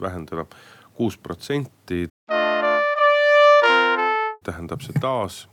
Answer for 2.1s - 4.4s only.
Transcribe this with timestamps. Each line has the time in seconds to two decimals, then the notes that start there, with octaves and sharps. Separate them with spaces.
2.29 A3 D4 F4 D#5
2.62 D5
2.96 D5
3.62 C4 F4 A#4
3.96 A4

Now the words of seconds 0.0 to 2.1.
vähendada kuus protsenti.